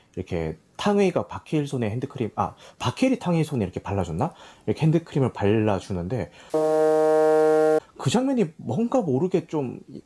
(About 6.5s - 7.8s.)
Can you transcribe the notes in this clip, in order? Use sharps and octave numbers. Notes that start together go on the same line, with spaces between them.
D#3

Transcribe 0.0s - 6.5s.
이렇게 탕웨이가 박해일 손에 핸드크림, 아, 박해일이 탕웨이 손에 이렇게 발라줬나? 이렇게 핸드크림을 발라주는데